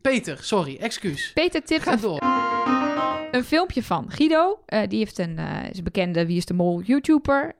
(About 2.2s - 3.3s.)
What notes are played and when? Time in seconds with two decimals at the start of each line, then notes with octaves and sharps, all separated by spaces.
2.22 C4 F4
2.36 A#3
2.51 A#3
2.66 C4 D#4
2.81 D4 D#4
2.96 C4 D#4
3.11 D#4